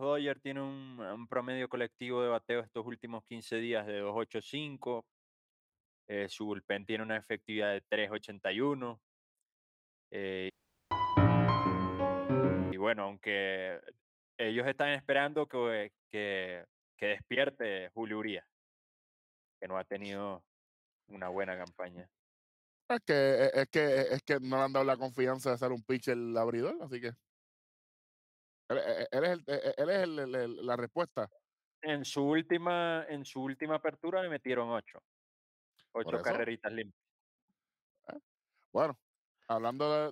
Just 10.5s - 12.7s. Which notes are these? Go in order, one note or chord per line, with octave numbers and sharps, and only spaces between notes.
B5
A#1
C6
F#2
C#4
C3
F#2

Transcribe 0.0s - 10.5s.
Dodgers tiene un, un promedio colectivo de bateo estos últimos 15 días de 2.85. eh, su bullpen tiene una efectividad de 3.81. eh,